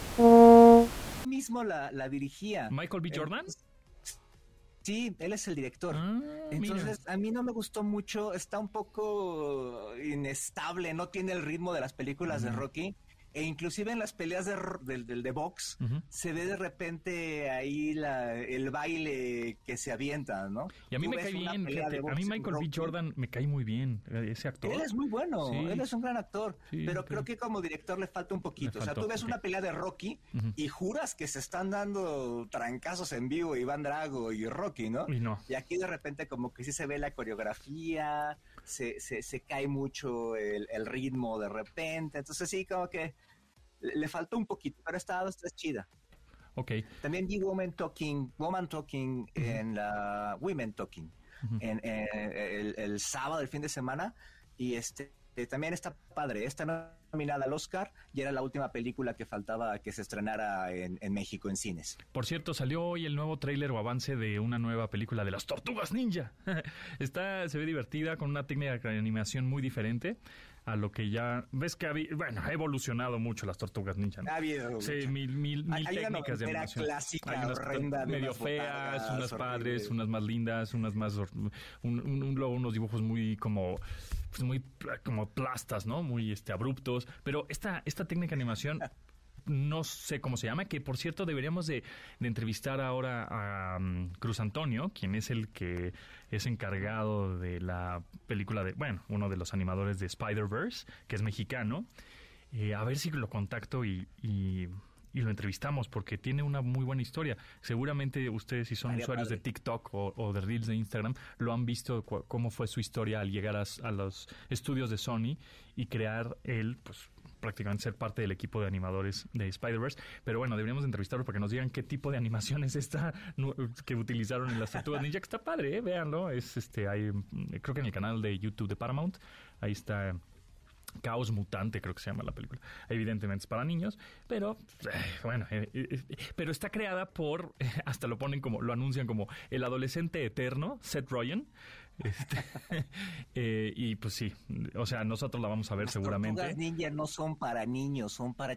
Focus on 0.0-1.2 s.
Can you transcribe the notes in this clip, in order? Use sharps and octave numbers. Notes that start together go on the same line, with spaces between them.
A#3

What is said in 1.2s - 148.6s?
mismo la, dirigía. ¿Michael B. Jordan? sí, él es el director. Ah, Entonces, a mí no me gustó mucho. Está un poco inestable, no tiene el ritmo de las películas de Rocky e inclusive en las peleas de, del de, box se ve de repente ahí la, el baile que se avienta, ¿no? Y a mí me cae bien, a mí Michael B. Jordan me cae muy bien, ese actor. Él es muy bueno, él es un gran actor, pero creo que como director le falta un poquito. o sea, tú ves una pelea de Rocky y juras que se están dando trancazos en vivo Iván Drago y Rocky, ¿no? Y no. Y aquí de repente como que sí se ve la coreografía, se, se, se cae mucho el, el ritmo de repente, entonces sí, como que le faltó un poquito, pero esta, está chida. Ok. También vi Woman Talking, Woman Talking en la Women Talking en, el, sábado, el fin de semana, y este también está padre. Esta nominada al Oscar y era la última película que faltaba que se estrenara en, México en cines. Por cierto, salió hoy el nuevo tráiler o avance de una nueva película de las Tortugas Ninja. está, se ve divertida con una técnica de animación muy diferente a lo que ya ves que ha, bueno, ha evolucionado mucho las tortugas ninja. Ha habido sí, mil, mil, mil técnicas de animación. clásica, Hay unas medio feas, unas padres, unas más lindas, unas más un, un, unos dibujos muy como pues muy como plastas, ¿no? Muy este abruptos, pero esta esta técnica de animación no sé cómo se llama, que por cierto deberíamos de, entrevistar ahora a mm, Cruz Antonio, quien es el que es encargado de la película de, bueno, uno de los animadores de Spider-Verse, que es mexicano. Eh, a ver si lo contacto y, y, y lo entrevistamos porque tiene una muy buena historia. Seguramente ustedes, si son usuarios de TikTok o, de Reels de Instagram, lo han visto cómo fue su historia al llegar a, los estudios de Sony y crear él, pues prácticamente ser parte del equipo de animadores de Spider-Verse. Pero bueno, deberíamos entrevistarlo para que nos digan qué tipo de animación es esta que utilizaron en las tortugas ninja, que está padre, ¿eh? véanlo. Es este, hay, creo que en el canal de YouTube de Paramount, ahí está Caos Mutante, creo que se llama la película. Evidentemente es para niños, pero eh, bueno, eh, eh, pero está creada por, hasta lo ponen como, lo anuncian como el adolescente eterno, Seth Rogen. Este, y pues sí, o sea, nosotros la vamos a ver Las seguramente. Las ninja no son para niños, son para